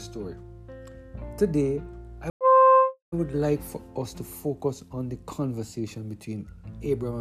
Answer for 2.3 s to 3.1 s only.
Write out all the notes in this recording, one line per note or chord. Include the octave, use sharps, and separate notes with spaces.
C5